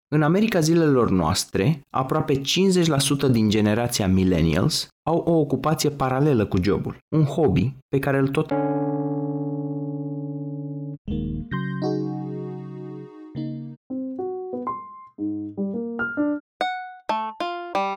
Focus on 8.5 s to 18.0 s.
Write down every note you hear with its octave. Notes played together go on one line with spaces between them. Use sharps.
D3 C#4
D#1 A#1 D#3 G#3 A#3
C#3 F#3 C6 G6 A#6
D#4 F#4 G#4
C#3 A#3 D#4
C4
F#4
B3
C6
G#2
G3
A#3
F6
D4
F#5
A3
F4
G3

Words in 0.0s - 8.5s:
În America zilelor noastre, aproape 50% din generația millennials au o ocupație paralelă cu jobul, un hobby pe care îl tot